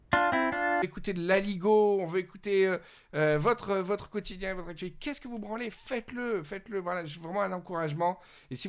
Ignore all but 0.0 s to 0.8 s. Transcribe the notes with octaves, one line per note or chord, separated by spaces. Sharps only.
D4 F4
C4 E4
D4 F4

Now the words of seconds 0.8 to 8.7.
écouter de l'Aligo, on veut écouter euh, euh, votre, votre quotidien, votre actualité. Qu'est-ce que vous branlez? Faites-le, faites-le. Voilà, vraiment un encouragement. Et si